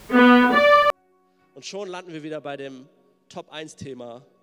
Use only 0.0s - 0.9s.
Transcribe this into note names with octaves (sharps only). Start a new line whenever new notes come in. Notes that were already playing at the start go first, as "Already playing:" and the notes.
B3
D5